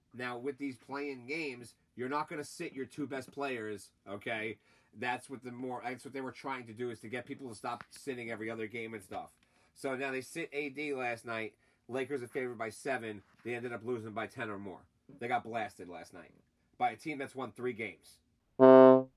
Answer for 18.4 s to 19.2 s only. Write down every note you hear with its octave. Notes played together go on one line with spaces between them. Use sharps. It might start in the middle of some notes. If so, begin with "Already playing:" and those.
C3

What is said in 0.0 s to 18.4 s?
Now with these playing games, you're not going to sit your two best players. Okay, that's what the more that's what they were trying to do is to get people to stop sitting every other game and stuff. So now they sit AD last night. Lakers are favored by seven. They ended up losing by ten or more. They got blasted last night by a team that's won three games.